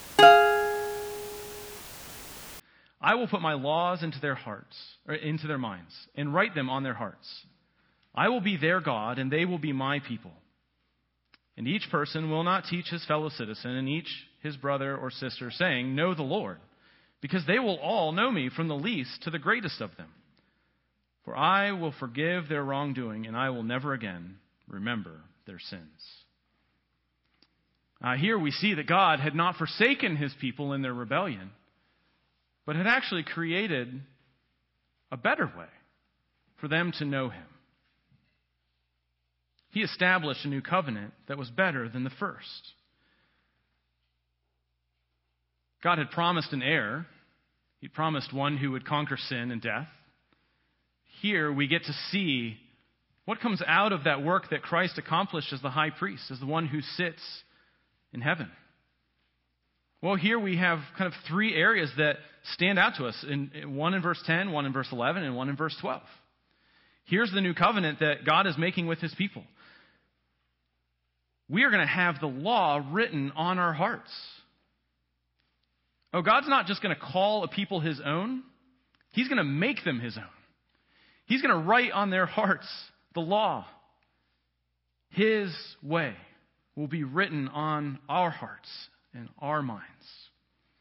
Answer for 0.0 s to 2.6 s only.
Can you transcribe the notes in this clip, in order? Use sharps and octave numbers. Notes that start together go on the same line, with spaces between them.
G#4 F5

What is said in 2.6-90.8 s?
I will put my laws into their hearts, or into their minds, and write them on their hearts. I will be their God, and they will be my people. And each person will not teach his fellow citizen and each his brother or sister, saying, Know the Lord, because they will all know me from the least to the greatest of them. For I will forgive their wrongdoing, and I will never again remember their sins. Uh, here we see that God had not forsaken his people in their rebellion, but had actually created a better way for them to know him. He established a new covenant that was better than the first. God had promised an heir. He promised one who would conquer sin and death. Here we get to see what comes out of that work that Christ accomplished as the high priest, as the one who sits in heaven? Well, here we have kind of three areas that stand out to us. In, one in verse 10, one in verse 11, and one in verse 12. Here's the new covenant that God is making with his people. We are going to have the law written on our hearts. Oh, God's not just going to call a people his own. He's going to make them his own. He's going to write on their hearts the law. His way will be written on our hearts and our minds.